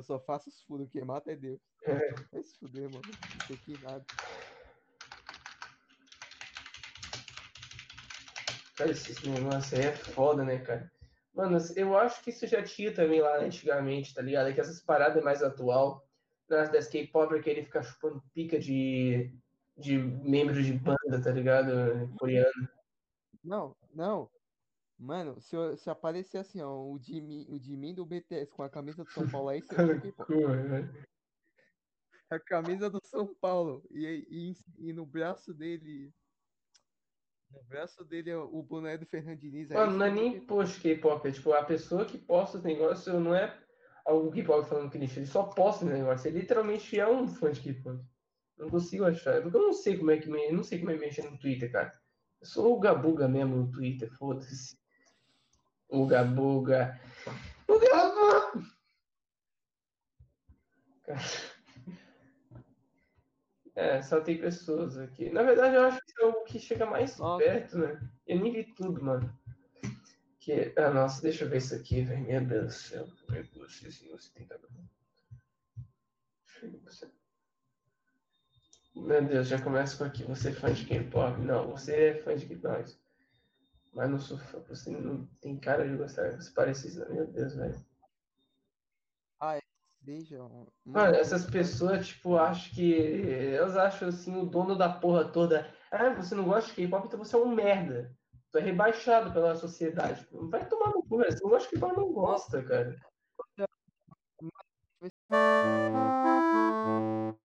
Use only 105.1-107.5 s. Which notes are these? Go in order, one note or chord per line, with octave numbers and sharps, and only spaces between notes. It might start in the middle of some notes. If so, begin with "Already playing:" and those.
A3 D5
A2
C4
E4
A3
A2